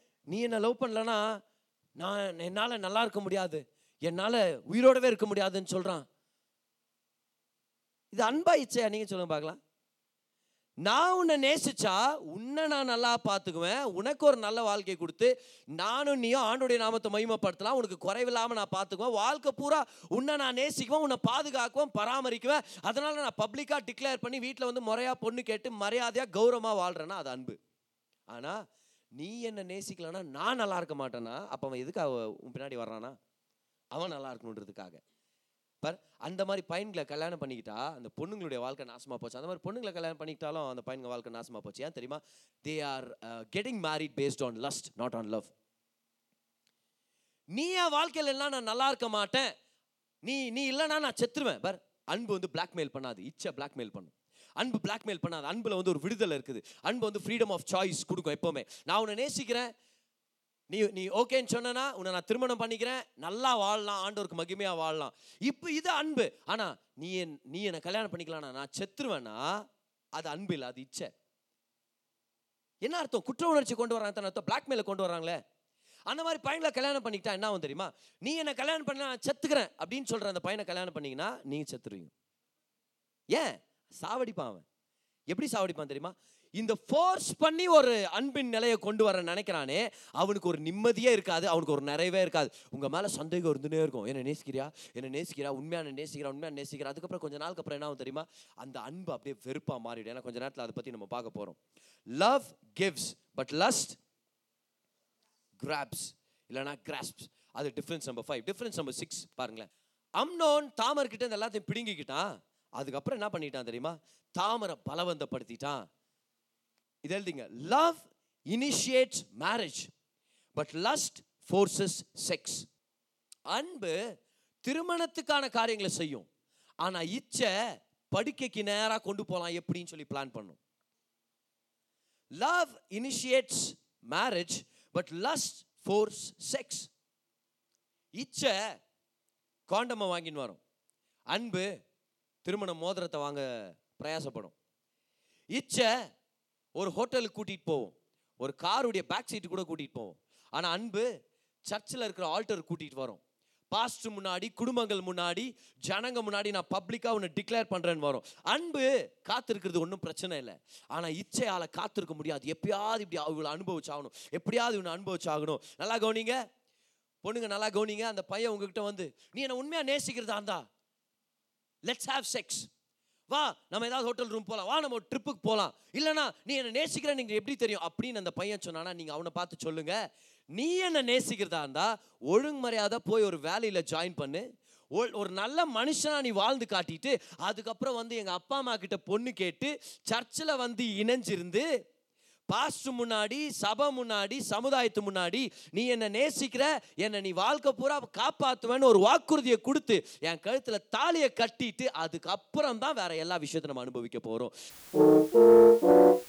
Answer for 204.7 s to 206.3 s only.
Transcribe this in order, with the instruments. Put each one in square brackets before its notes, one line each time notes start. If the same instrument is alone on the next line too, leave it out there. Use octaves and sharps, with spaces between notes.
[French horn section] D#3 F#3 D#4 A4
A3 F4 A#4
F#3 D4 F4 F#4 B4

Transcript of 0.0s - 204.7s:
நீ என்ன லவ் பண்ணலன்னா நான் என்னால் நல்லா இருக்க முடியாது. என்னால் உயிரோடவே இருக்க முடியாதுன்னு சொல்கிறான் இது அன்பா இச்சையா? நீங்கள் சொல்லுங்க பார்க்கலாம். நான் உன்னை நேசிச்சா உன்னை நான் நல்லா பார்த்துக்குவேன். உனக்கு ஒரு நல்ல வாழ்க்கை கொடுத்து நானும் நீயும் ஆண்டுடைய நாமத்தை மகிமைப்படுத்தலாம். உனக்கு குறைவில்லாமல் நான் பார்த்துக்குவேன். வாழ்க்கை பூரா உன்னை நான் நேசிக்குவேன். உன்னை பாதுகாக்குவேன் பராமரிக்குவேன். அதனால் நான் பப்ளிக்காக டிக்ளேர் பண்ணி வீட்டில் வந்து முறையாக பொண்ணு கேட்டு மரியாதையாக கௌரவமாக வாழ்கிறேன்னா அது அன்பு. ஆனால் நீ என்னை நேசிக்கலன்னா நான் நல்லா இருக்க மாட்டேன்னா அப்போ அவன் எதுக்கு அவன் பின்னாடி வர்றானா அவன் நல்லா இருக்கணுன்றதுக்காக. பர் அந்த மாதிரி பையன்களை கல்யாணம் பண்ணிக்கிட்டா அந்த பொண்ணுங்களுடைய வாழ்க்கை நாசமாக போச்சு. அந்த மாதிரி பொண்ணுங்களை கல்யாணம் பண்ணிக்கிட்டாலும் அந்த பையன்கள் வாழ்க்கை நாசமாக போச்சு. ஏன் தெரியுமா? They are getting married based on lust not on love நீ என் வாழ்க்கையில் எல்லாம் நான் நல்லா இருக்க மாட்டேன். நீ நீ இல்லைன்னா நான் செத்துருவேன். பார் அன்பு வந்து பிளாக்மெயில் பண்ணாது. இச்சை பிளாக்மெயில் பண்ணும். அன்பு பிளாக்மெயில் பண்ணாது. அன்பில் வந்து ஒரு விடுதலை இருக்குது. அன்பு வந்து ஃப்ரீடம் ஆஃப் சாய்ஸ் கொடுக்கும் எப்போவுமே. நான் உன்னை நேசிக்கிறேன். நீ நீ ஓகேன்னு சொன்னா உன்னை நான் திருமணம் பண்ணிக்கிறேன். நல்லா வாழலாம். ஆண்டவருக்கு மகிமையாக வாழலாம். இப்போ இது அன்பு. ஆனால் நீ என் நீ என்னை கல்யாணம் பண்ணிக்கலாம்னா நான் செத்துருவேன்னா அது அன்பு இல்லை அது இச்சை. என்ன அர்த்தம்? குற்ற உணர்ச்சி கொண்டு வராங்க அர்த்தம்? பிளாக்மெயில கொண்டு வராங்களே. அந்த மாதிரி பையனை கல்யாணம் பண்ணிக்கிட்டா என்ன ஆகும் தெரியுமா? நீ என்ன கல்யாணம் பண்ண நான் செத்துக்கிறேன் அப்படின்னு சொல்கிற அந்த பையனை கல்யாணம் பண்ணிங்கன்னா நீங்கள் செத்துருவீங்க. ஏன்? சாவடிப்பான் அவன். எப்படி சாவடிப்பான் தெரியுமா? இந்த ஃபோர்ஸ் பண்ணி ஒரு அன்பின் நிலையை கொண்டு வர நினைக்கிறானே அவனுக்கு ஒரு நிம்மதியே இருக்காது அவனுக்கு ஒரு நிறைவே இருக்காது. உங்கள் மேலே சந்தேகம் இருந்துனே இருக்கும். என்ன நேசிக்கிறியா? என்ன நேசிக்கிறா உண்மையான நேசிக்கிறா உண்மையான நேசிக்கிறா அதுக்கப்புறம் கொஞ்ச நாளுக்கு அப்புறம் என்ன ஆகும் தெரியுமா? அந்த அன்பு அப்படியே வெறுப்பாக மாறிடும். ஏன்னா கொஞ்ச நேரத்தில் அதை பற்றி நம்ம பார்க்க போகிறோம் love gives but lust grabs இல்லைனா கிராஸ்ப்ஸ் அது difference number five difference number six பாருங்களேன். அம்னோன் தாமர்கிட்ட இந்த எல்லாத்தையும் பிடுங்கிக்கிட்டான். அதுக்கப்புறம் என்ன பண்ணிட்டான் தெரியுமா? தாமரை பலவந்தப்படுத்திட்டான். இது எழுதிங்க. Love initiates marriage but lust forces sex அன்பு திருமணத்துக்கான காரியங்களை செய்யும். ஆனா இச்சை படுக்கைக்கு நேரா கொண்டு போகலாம் எப்படின்னு சொல்லி பிளான் பண்ணும். Love initiates marriage but lust force sex இச்சை காண்டமை வாங்கின்னு வரும். அன்பு திருமண மோதிரத்தை வாங்க பிரயாசப்படும். இச்சை ஒரு ஹோட்டலுக்கு கூட்டிகிட்டு போவோம். ஒரு காருடைய பேக் சீட்டு கூட கூட்டிகிட்டு போவோம். ஆனால் அன்பு சர்ச்சில் இருக்கிற ஆல்டர் கூட்டிகிட்டு வரும். பாஸ்ட் முன்னாடி குடும்பங்கள் முன்னாடி ஜனங்க முன்னாடி நான் பப்ளிக்காக உன்னை டிக்ளேர் பண்ணுறேன்னு வரும். அன்பு காத்திருக்கிறது ஒன்றும் பிரச்சனை இல்லை. ஆனால் இச்சையால் காத்திருக்க முடியாது. எப்பயாவது இப்படி அவங்கள அனுபவிச்சாகணும். எப்படியாவது இவனை அனுபவிச்சாகணும். நல்லா கவனிங்க. பொண்ணுங்க நல்லா கவனிங்க. அந்த பையன் உங்ககிட்ட வந்து நீ என்னை உண்மையாக நேசிக்கிறதா இருந்தா? லெட்ஸ் ஹாவ் செக்ஸ் வா நம்ம ஏதாவது ஹோட்டல் ரூம் போகலாம் வா நம்ம ஒரு ட்ரிப்புக்கு போகலாம் இல்லைனா நீ என்னை நேசிக்கிற நீங்கள் எப்படி தெரியும்? அப்படின்னு அந்த பையன் சொன்னானா நீங்கள் அவனை பார்த்து சொல்லுங்க. நீ என்னை நேசிக்கிறதா இருந்தால் ஒழுங்கு போய் ஒரு வேலையில் ஜாயின் பண்ணு. ஒரு நல்ல மனுஷனாக நீ வாழ்ந்து காட்டிட்டு அதுக்கப்புறம் வந்து எங்கள் அப்பா அம்மா கிட்ட பொண்ணு கேட்டு சர்ச்சில் வந்து இணைஞ்சிருந்து பாஸ்ட் முன்னாடி சபை முன்னாடி சமுதாயத்து முன்னாடி நீ என்னை நேசிக்கிற என்னை நீ வாழ்க்கை பூரா காப்பாற்றுவேன்னு ஒரு வாக்குறுதியை கொடுத்து என் கழுத்தில் தாலியை கட்டிட்டு அதுக்கப்புறம் தான் வேற எல்லா விஷயத்தையும் நம்ம அனுபவிக்க போகிறோம்